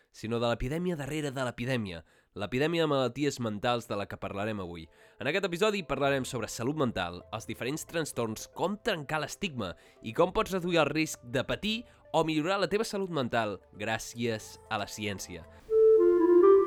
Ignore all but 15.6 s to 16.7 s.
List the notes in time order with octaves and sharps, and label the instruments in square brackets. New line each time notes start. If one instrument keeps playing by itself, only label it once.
[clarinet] A4
F4
E4
F4
G4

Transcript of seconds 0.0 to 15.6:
sinó de l'epidèmia darrere de l'epidèmia. L'epidèmia de malalties mentals de la que parlarem avui. En aquest episodi parlarem sobre salut mental, els diferents trastorns, com trencar l'estigma i com pots reduir el risc de patir o millorar la teva salut mental gràcies a la ciència.